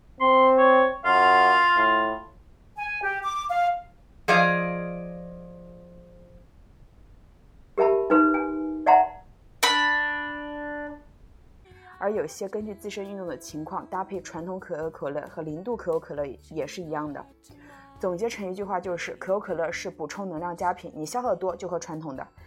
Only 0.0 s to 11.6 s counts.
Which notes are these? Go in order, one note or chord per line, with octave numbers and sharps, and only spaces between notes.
C4 C6
C#5
F#2 F4 F5
A2
G#5
G4
D6
F5
F3 G#4 D5 D#5 F5
G4 A#4 E5 A5 B5
D#4 B4 C6
G#5
D5 E5 F#5 A5 A#5 C6
D4 B5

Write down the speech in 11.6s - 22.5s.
而有些根据自身运动的情况搭配传统可口可乐和零度可口可乐也是一样的。总结成一句话就是：可口可乐是补充能量佳品，你消耗的多就喝传统的，